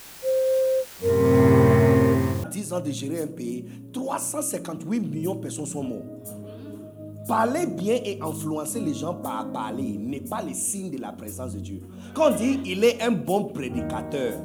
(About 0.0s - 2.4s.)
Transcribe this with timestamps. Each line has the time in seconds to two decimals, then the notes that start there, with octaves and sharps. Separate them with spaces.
0.24 C5
1.03 F#2 A2 C3 A#4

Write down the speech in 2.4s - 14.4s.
10 ans de gérer un pays, 358 millions de personnes sont mortes. Parler bien et influencer les gens par parler n'est pas le signe de la présence de Dieu. Quand on dit il est un bon prédicateur,